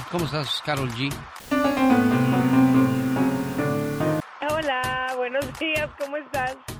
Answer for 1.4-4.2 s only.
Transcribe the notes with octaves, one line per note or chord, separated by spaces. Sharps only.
D4
C#4
C4
A2 B3
C3 C4
F#3 B3
C3 C4
A2 C3 C4
C#3 F#3 C#4
A2 D3 D4
D#3 F3 D#4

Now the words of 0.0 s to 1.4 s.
¿Cómo estás, Carol G?